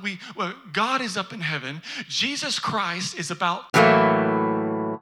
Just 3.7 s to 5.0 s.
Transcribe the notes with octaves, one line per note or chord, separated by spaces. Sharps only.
A2 E3 F#3 G3 A3 A#3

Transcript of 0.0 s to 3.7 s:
we well, God is up in heaven. Jesus Christ is about